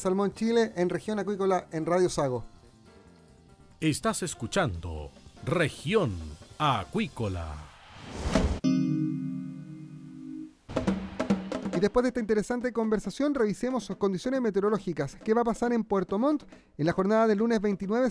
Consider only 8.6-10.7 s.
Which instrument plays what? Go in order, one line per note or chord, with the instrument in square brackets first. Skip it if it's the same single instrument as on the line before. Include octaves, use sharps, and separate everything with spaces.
[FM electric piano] D3 D#3 F#3 C4 D#4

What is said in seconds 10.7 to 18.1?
Y después de esta interesante conversación, revisemos sus condiciones meteorológicas. ¿Qué va a pasar en Puerto Montt? En la jornada del lunes 29